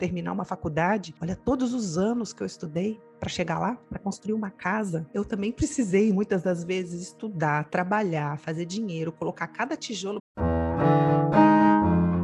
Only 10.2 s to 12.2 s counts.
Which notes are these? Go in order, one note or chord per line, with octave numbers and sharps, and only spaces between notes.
E2
D3 E3
G#3 D#4
F2